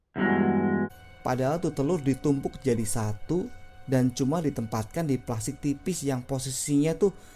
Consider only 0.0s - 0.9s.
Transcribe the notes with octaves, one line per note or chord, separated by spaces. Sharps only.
E2 G2 F#3 G#3